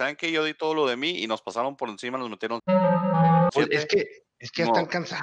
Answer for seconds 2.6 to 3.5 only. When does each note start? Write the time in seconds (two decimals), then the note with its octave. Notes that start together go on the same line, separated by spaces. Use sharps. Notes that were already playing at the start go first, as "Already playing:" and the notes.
2.68 F#3
2.83 F3
3.03 F#3
3.13 E3
3.23 E3
3.32 F3